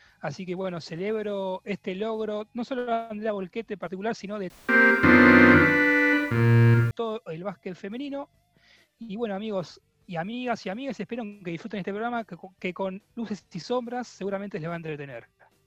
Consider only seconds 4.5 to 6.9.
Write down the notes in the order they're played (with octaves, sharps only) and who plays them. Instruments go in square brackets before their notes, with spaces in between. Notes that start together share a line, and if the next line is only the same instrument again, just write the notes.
[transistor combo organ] A#3 C4 G4
F#2 D#3 B3 C4 D4 F4
D4 B4
A#2